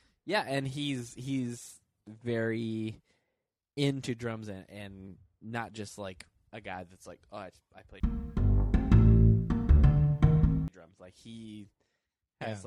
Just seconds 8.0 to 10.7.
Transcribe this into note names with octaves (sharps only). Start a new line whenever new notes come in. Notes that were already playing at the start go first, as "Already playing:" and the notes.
A#3
G1
C4
A1
A#3
D2
D3
D#3
C4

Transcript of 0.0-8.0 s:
Yeah, and he's he's very into drums and, and not just like a guy that's like, oh, I, I play